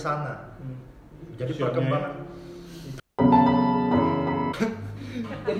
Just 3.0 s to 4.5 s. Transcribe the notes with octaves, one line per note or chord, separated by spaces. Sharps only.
E2 C#3 F#3 B5
A5
B5
F#2 C#3 E3 B5
B5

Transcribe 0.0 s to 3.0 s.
sana. Jadi Kasiannya perkembangan